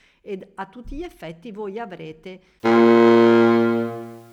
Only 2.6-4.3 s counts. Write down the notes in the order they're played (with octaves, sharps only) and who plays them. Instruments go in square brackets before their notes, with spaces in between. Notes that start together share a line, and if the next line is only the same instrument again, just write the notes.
[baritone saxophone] A#2